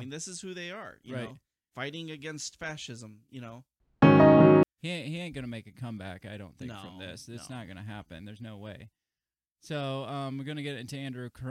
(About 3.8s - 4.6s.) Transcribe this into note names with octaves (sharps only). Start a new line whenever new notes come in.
G#2 D#3 F#3 C#4 C#5
D#4 D#5
G#2 D#3 F#3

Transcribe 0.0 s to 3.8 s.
I mean, this is who they are. You Right. know, fighting against fascism. You know.